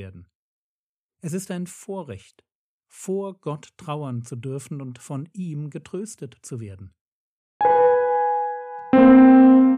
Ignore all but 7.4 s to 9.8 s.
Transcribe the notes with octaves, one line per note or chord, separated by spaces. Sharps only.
B4 G#5
A#3 C4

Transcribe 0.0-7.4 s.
werden. Es ist ein Vorrecht, vor Gott trauern zu dürfen und von ihm getröstet zu werden.